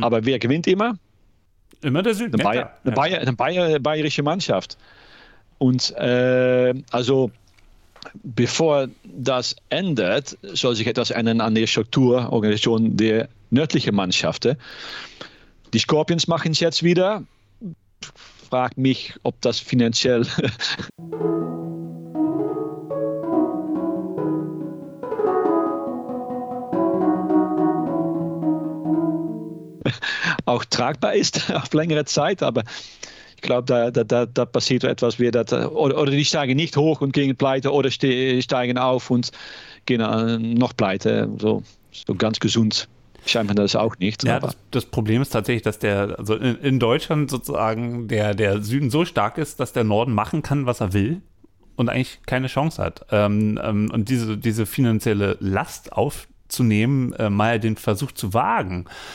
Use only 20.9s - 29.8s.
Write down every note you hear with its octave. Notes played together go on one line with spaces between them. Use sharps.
E3
A4
E3 E4 G#4
B3
E3
B3
B3
D#4
E4
C#3
F#4
G#4
D#3 F#4 A4
D#3
D#3 A4 C#5
C#4
E4
B3 D#4 F#4
F#3
D#4
F#3 C#4 E4
F#3
D#3 G#4 B4
F#3
C#4
C#4
C#4 B4
A4
G#4
C#4 F#4 A4
C#4 E4 G#4
C#4
B3
B3
B3
B3
F#3 C#4 E4
F#3
D#4 F#4
F#3
D#4 F#4
F#3
E3 D#4 F#4
B3
C#4 E4
E3
C#4
E3
C#4 D#4
C#4
E3 D#4
E4
D#4
E3
A3
F#3